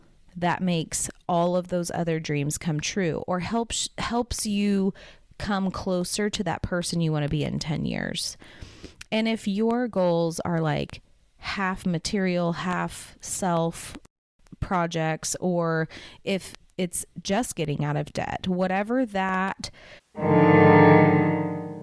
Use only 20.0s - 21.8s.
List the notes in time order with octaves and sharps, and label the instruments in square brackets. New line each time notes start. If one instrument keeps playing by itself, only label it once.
[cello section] G#2 D3 D#3 F3 G#3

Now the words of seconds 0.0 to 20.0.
that makes all of those other dreams come true or helps helps you come closer to that person you want to be in 10 years. And if your goals are like half material, half self projects or if it's just getting out of debt, whatever that